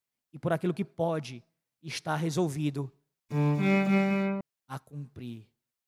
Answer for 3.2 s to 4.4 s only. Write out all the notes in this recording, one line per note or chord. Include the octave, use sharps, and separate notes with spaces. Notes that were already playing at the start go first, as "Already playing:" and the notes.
D3
G3
G3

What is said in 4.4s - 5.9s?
a cumprir.